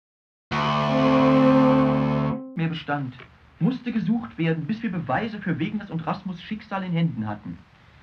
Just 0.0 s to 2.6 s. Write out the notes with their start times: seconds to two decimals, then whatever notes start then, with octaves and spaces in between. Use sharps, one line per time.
0.52 D2
0.88 C4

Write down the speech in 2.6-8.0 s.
mehr bestand, musste gesucht werden, bis wir Beweise für Wegeners und Rasmus Schicksal in Händen hatten.